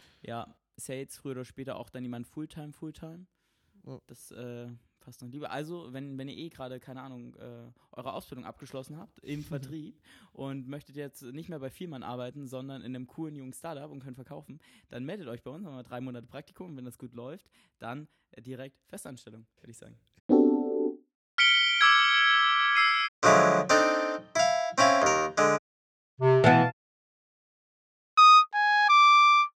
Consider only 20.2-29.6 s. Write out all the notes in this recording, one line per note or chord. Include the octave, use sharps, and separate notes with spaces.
B3 C4 D4 F#4 G4 A4
F6 B6 C#7 D7 G7
D6 E6 G#6
E6 C7 D#7
D3 F3 F#3 G#3 E4
C4 D4 D#4 A4
E4 F5
C4 C#4 E4 F5
D#2 A#4
D3 G#3
C3
B2 E3 B3 F5 A5
D#6
G#5
D6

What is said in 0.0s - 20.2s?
Ja, Sales früher oder später auch dann jemand Fulltime, Fulltime. Ja. Das äh, passt noch lieber. Also, wenn, wenn ihr eh gerade, keine Ahnung, äh, eure Ausbildung abgeschlossen habt im Vertrieb und möchtet jetzt nicht mehr bei Vielmann arbeiten, sondern in einem coolen jungen Startup und könnt verkaufen, dann meldet euch bei uns, haben wir drei Monate Praktikum und wenn das gut läuft, dann äh, direkt Festanstellung, würde ich sagen.